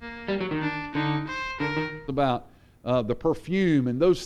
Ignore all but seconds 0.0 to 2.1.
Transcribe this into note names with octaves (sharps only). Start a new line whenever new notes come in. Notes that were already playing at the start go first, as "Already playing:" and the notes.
Already playing: A#3
G3
F#3
D#3
D4
D3 D#4
C5
D3 A#4
D#3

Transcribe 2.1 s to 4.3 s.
about uh, the perfume and those